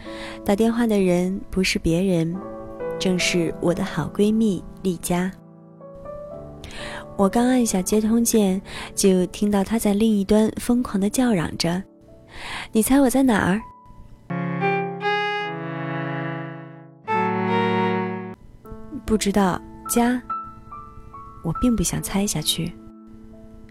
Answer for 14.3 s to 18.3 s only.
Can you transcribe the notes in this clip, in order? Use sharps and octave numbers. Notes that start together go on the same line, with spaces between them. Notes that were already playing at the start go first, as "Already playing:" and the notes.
Already playing: C#3 F3
G4
G#4
C#3 E3
A2 F#3 A4
A#4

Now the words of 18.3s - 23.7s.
不知道家。”我并不想猜下去。